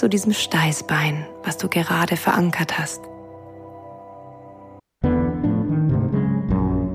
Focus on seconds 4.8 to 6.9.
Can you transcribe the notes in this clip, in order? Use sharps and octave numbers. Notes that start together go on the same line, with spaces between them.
E2 D3 B3
A2 F3 D4
D#3
D2 G#2 C3
C#3 F#3 G#3
A#1 F#2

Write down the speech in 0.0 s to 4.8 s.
zu diesem Steißbein, was du gerade verankert hast.